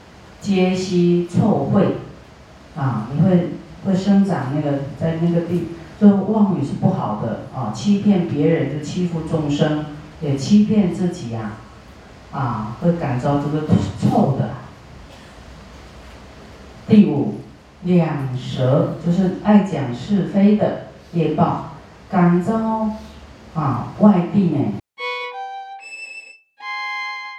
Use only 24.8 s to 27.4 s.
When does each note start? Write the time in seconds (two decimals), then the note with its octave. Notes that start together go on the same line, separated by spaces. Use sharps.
24.98 B4 C#6
25.34 G5
25.81 E7
26.60 G#5 C6